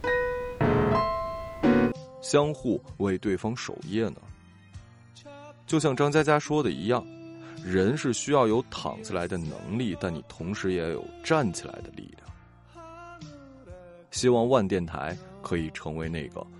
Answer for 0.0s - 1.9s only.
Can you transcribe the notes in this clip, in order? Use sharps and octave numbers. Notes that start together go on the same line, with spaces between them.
B4 A#6
E1 D2 A#2 G#3
E5 C6
A2 D3 A#3 B3 C#4 F#4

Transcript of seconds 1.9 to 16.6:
相互为对方守夜呢？就像张嘉佳说的一样，人是需要有躺起来的能力，但你同时也有站起来的力量。希望万电台可以成为那个